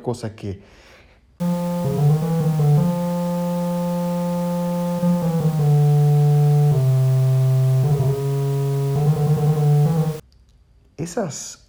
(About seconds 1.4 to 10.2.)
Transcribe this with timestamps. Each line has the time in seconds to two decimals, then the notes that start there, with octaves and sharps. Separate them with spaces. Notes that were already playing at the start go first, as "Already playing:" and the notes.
Already playing: F3
1.85 C#3
1.97 D3
2.09 D#3
2.22 E3
2.40 D#3
2.59 D3
2.77 F3
5.02 F3
5.22 E3
5.40 D#3
5.59 D3
6.71 C3
7.83 D3
7.91 C#3
8.00 C3
8.08 C#3
8.96 D3
9.06 D#3
9.16 D3
9.27 D#3
9.37 D3
9.46 D#3
9.56 D3
9.86 E3
9.97 D#3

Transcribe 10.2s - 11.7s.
esas